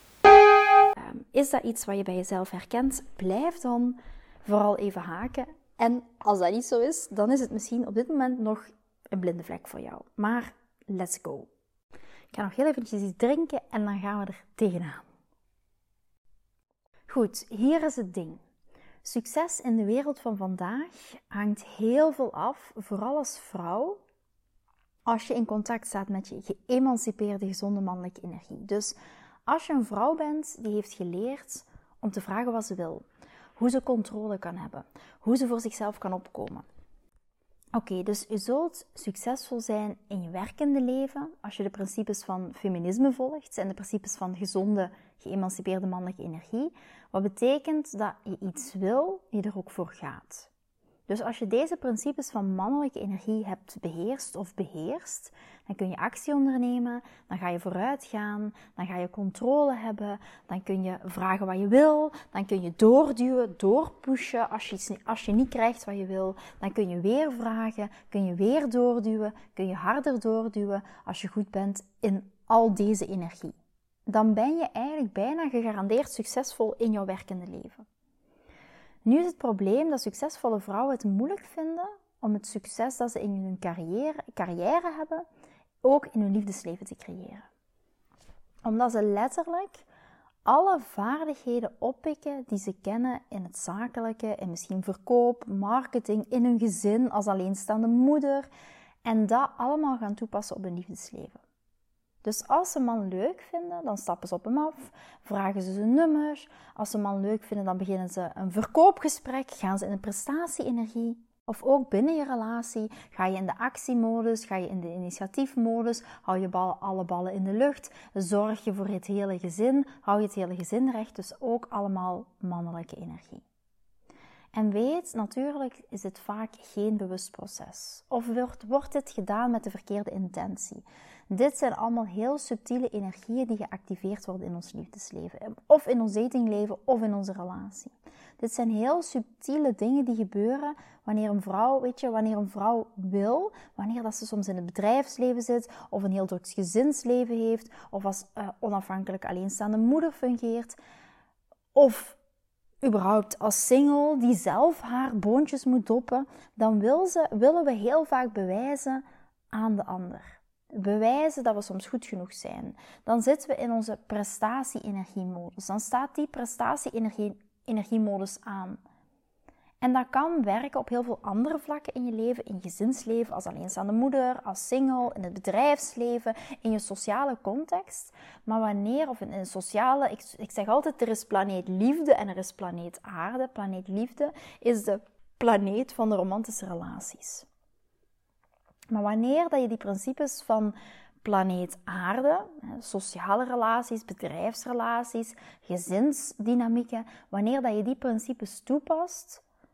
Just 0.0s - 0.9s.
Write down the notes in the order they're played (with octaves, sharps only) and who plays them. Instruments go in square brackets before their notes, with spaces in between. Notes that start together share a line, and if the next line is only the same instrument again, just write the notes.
[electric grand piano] G#4 G5 G#5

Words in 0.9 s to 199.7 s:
Um, is dat iets wat je bij jezelf herkent? Blijf dan vooral even haken. En als dat niet zo is, dan is het misschien op dit moment nog een blinde vlek voor jou. Maar let's go. Ik ga nog heel eventjes iets drinken en dan gaan we er tegenaan. Goed, hier is het ding. Succes in de wereld van vandaag hangt heel veel af, vooral als vrouw, als je in contact staat met je geëmancipeerde, gezonde mannelijke energie. Dus als je een vrouw bent die heeft geleerd om te vragen wat ze wil, hoe ze controle kan hebben, hoe ze voor zichzelf kan opkomen. Oké, dus je zult succesvol zijn in je werkende leven als je de principes van feminisme volgt en de principes van gezonde geëmancipeerde mannelijke energie. Wat betekent dat je iets wil, je er ook voor gaat. Dus als je deze principes van mannelijke energie hebt beheerst of beheerst, dan kun je actie ondernemen, dan ga je vooruit gaan, dan ga je controle hebben, dan kun je vragen wat je wil, dan kun je doorduwen, doorpushen. Als je, als je niet krijgt wat je wil, dan kun je weer vragen, kun je weer doorduwen, kun je harder doorduwen als je goed bent in al deze energie dan ben je eigenlijk bijna gegarandeerd succesvol in jouw werkende leven. Nu is het probleem dat succesvolle vrouwen het moeilijk vinden om het succes dat ze in hun carrière, carrière hebben, ook in hun liefdesleven te creëren. Omdat ze letterlijk alle vaardigheden oppikken die ze kennen in het zakelijke, en misschien verkoop, marketing, in hun gezin als alleenstaande moeder, en dat allemaal gaan toepassen op hun liefdesleven. Dus als ze een man leuk vinden, dan stappen ze op hem af, vragen ze zijn nummer. Als ze een man leuk vinden, dan beginnen ze een verkoopgesprek, gaan ze in de prestatie-energie. Of ook binnen je relatie ga je in de actiemodus, ga je in de initiatiefmodus, hou je alle ballen in de lucht, zorg je voor het hele gezin, hou je het hele gezin recht, dus ook allemaal mannelijke energie. En weet, natuurlijk is het vaak geen bewust proces. Of wordt, wordt dit gedaan met de verkeerde intentie. Dit zijn allemaal heel subtiele energieën die geactiveerd worden in ons liefdesleven. Of in ons datingleven of in onze relatie. Dit zijn heel subtiele dingen die gebeuren wanneer een vrouw, weet je, wanneer een vrouw wil, wanneer dat ze soms in het bedrijfsleven zit, of een heel druk gezinsleven heeft, of als uh, onafhankelijk alleenstaande moeder fungeert, of überhaupt als single die zelf haar boontjes moet doppen, dan wil ze, willen we heel vaak bewijzen aan de ander. Bewijzen dat we soms goed genoeg zijn. Dan zitten we in onze prestatie-energiemodus. Dan staat die prestatie-energiemodus aan. En dat kan werken op heel veel andere vlakken in je leven, in je gezinsleven, als alleenstaande moeder, als single, in het bedrijfsleven, in je sociale context. Maar wanneer, of in een sociale, ik, ik zeg altijd, er is planeet liefde en er is planeet aarde. Planeet liefde is de planeet van de romantische relaties. Maar wanneer dat je die principes van planeet Aarde, sociale relaties, bedrijfsrelaties, gezinsdynamieken, wanneer dat je die principes toepast